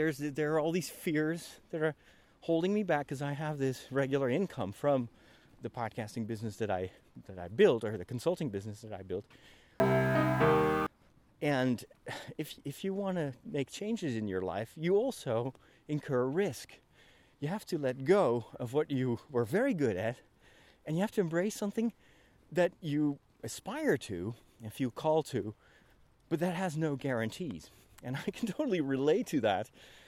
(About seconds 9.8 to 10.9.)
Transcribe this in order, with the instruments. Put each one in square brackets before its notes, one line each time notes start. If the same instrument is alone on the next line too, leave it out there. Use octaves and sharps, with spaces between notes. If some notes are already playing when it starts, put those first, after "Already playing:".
Already playing: [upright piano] C2 C3 G3
D#4
D#2 D#3 G3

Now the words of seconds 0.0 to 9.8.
There's there are all these fears that are holding me back because I have this regular income from the podcasting business that I that I built or the consulting business that I built.